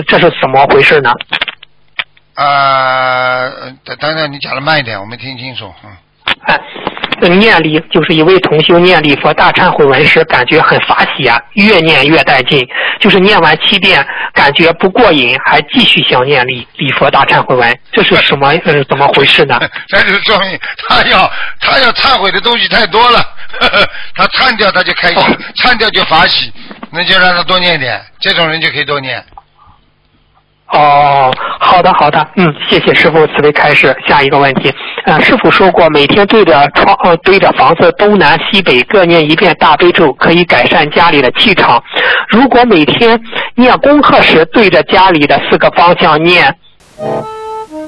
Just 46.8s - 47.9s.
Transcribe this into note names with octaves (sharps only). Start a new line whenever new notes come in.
B2 D3 E3 A3 C4 D#5
A4
D#4